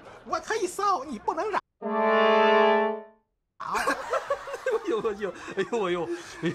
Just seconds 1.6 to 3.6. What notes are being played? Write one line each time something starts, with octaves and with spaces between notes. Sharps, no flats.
G#3 A3 D5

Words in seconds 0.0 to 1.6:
我可以骚，你不能扰。